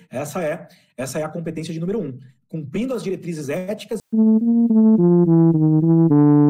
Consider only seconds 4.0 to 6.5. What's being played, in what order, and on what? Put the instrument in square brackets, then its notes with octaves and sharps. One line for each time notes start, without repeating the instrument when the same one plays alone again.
[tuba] A3
A#3
A3
F3
E3
D#3
E3
D3